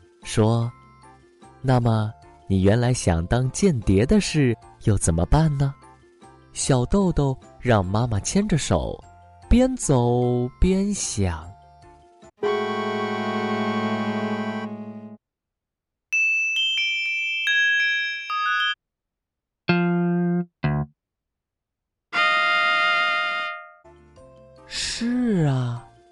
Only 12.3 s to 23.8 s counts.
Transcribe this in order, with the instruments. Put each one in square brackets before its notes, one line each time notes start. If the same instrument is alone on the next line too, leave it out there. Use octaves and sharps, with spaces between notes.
[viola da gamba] A2 G#3 [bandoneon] A3 G5 B5 [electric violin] F#4 C#6 [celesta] G#4
[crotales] E7
G7
D7
D7
G#6
D7
D#6
F#6
G7
[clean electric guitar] F3
D2
[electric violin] D#5 F5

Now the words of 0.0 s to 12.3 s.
说。那么，你原来想当间谍的事又怎么办呢？小豆豆让妈妈牵着手，边走边想。